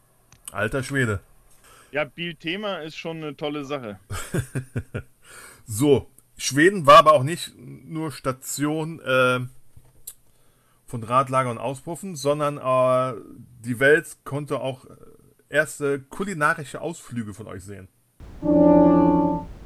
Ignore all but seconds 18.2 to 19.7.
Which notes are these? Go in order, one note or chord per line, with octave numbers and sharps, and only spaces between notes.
F2 E3 C#4 D4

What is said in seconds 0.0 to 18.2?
Alter Schwede. Ja, Biel-Thema ist schon eine tolle Sache. so, Schweden war aber auch nicht nur Station äh, von Radlager und Auspuffen, sondern äh, die Welt konnte auch erste kulinarische Ausflüge von euch sehen.